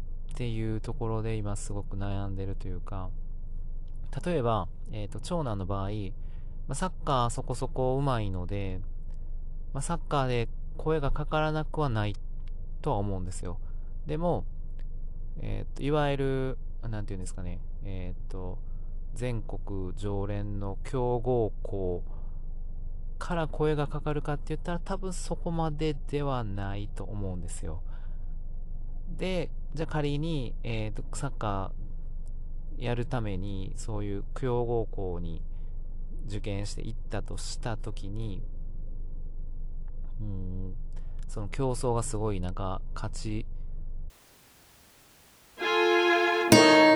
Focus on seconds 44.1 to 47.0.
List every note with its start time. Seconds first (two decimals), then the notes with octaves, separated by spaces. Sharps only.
45.60 F4 A4 G#5
46.52 D#3 D#4 A4 C#5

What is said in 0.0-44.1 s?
ていうところで今すごく悩んでるというか、例えば、えっ、ー、と、長男の場合、ま、サッカーそこそこ上手いので、まあ、サッカーで声がかからなくはないとは思うんですよ。でも、えっ、ー、と、いわゆる、なんていうんですかね、えっ、ー、と、全国常連の強豪校から声がかかるかって言ったら多分そこまでではないと思うんですよ。で、じゃあ仮に、えっ、ー、と、サッカーやるためにそういう強豪校に受験して行ったとした時に、うん、その競争がすごいなんか勝ち